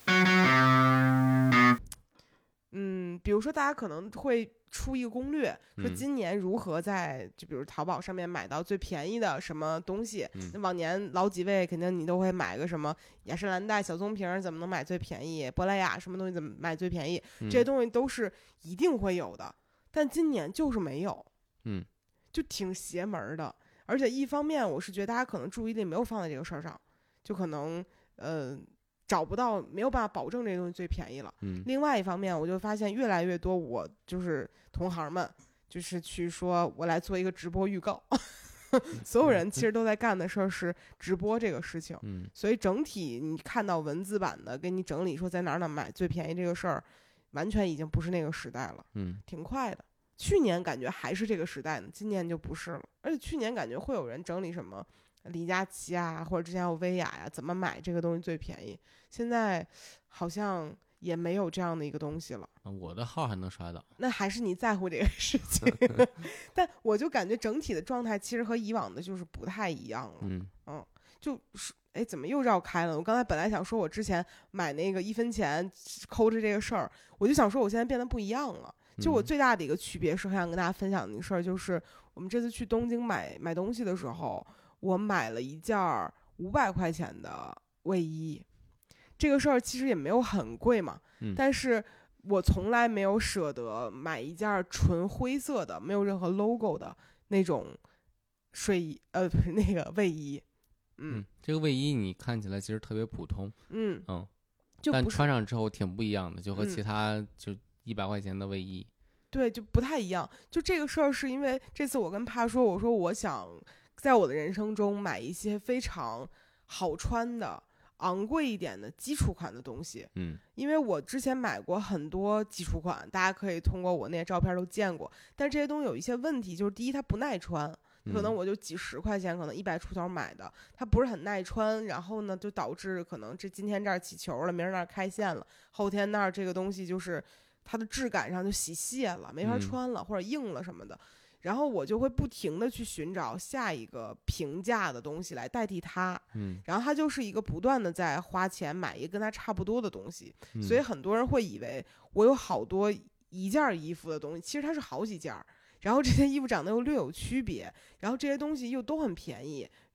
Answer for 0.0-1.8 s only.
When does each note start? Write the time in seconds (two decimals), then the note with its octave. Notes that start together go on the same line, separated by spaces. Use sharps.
0.08 F#3
0.25 F#3
0.44 C3
1.52 B2